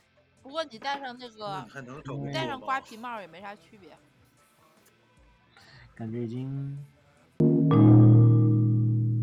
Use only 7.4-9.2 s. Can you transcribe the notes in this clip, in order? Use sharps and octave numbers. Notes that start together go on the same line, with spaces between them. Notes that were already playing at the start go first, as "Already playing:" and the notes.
Already playing: D#3 A#3 C#4 F4 A#4
A#2 G#3 D#4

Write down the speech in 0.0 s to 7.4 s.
不过你戴上那那个你，戴上瓜皮帽也没啥区别。感觉已经